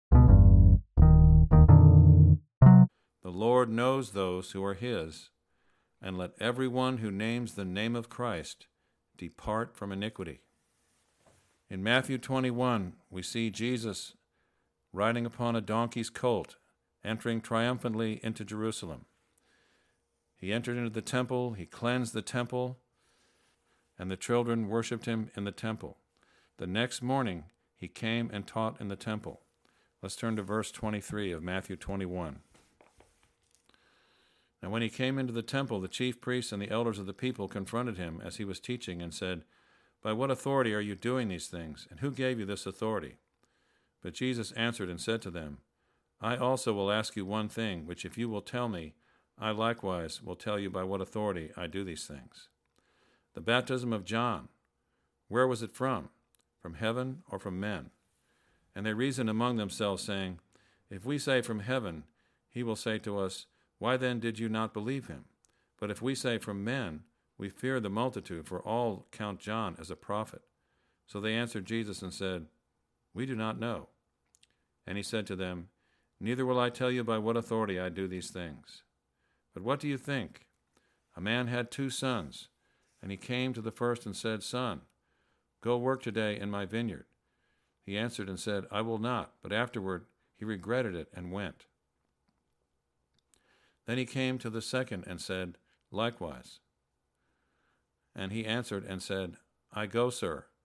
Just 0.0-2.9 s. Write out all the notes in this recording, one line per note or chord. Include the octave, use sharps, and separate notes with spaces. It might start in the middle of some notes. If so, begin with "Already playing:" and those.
C#2 B2
G1 E2 G2
D1 D#3
D1 D#2 D#3
F2 A#2 D3 D#3
C3 F#3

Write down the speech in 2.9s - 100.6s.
The Lord knows those who are his and let every one who names the name of Christ depart from iniquity. In Matthew 21 we see Jesus riding upon a donkey's colt entering triumphantly into Jerusalem. He entered into the temple, he cleansed the temple, and the children worshipped him in the temple. The next morning, he came and taught in the temple. Let's turn to verse 23 of Matthew 21. Now, when he came into the temple, the chief priests and the elders of the people confronted him as he was teaching and said, By what authority are you doing these things, and who gave you this authority? But Jesus answered and said to them, I also will ask you one thing, which if you will tell me, I likewise will tell you by what authority I do these things. The baptism of John, where was it from? From heaven or from men? And they reasoned among themselves, saying, If we say from heaven, he will say to us, Why then did you not believe him? But if we say from men, we fear the multitude, for all count John as a prophet. So they answered Jesus and said, We do not know. And he said to them, Neither will I tell you by what authority I do these things. But what do you think? A man had two sons, and he came to the first and said, Son, go work today in my vineyard. He answered and said, I will not. But afterward he regretted it and went. Then he came to the second and said, Likewise. And he answered and said, I go, sir.